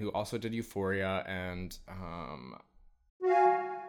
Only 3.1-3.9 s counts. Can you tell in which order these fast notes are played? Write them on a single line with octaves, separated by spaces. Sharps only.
F#4 F5 G#5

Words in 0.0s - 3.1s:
who also did Euphoria and um,